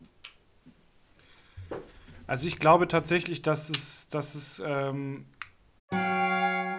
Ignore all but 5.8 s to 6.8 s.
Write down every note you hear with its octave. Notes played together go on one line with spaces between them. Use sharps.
F#3 C#5 F5 G5